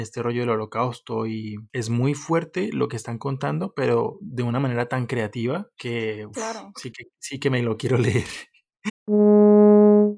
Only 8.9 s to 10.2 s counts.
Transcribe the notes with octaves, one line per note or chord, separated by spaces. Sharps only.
G#3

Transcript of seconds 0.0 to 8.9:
este rollo del holocausto y es muy fuerte lo que están contando, pero de una manera tan creativa que, sí, que sí que me lo quiero leer.